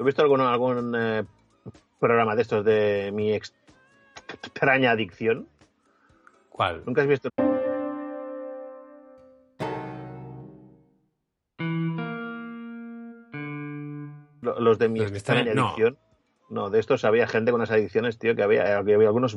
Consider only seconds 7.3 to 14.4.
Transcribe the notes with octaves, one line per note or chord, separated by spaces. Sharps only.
C4 D4
C2 D#3 F#3 A4
E3
A#3
D3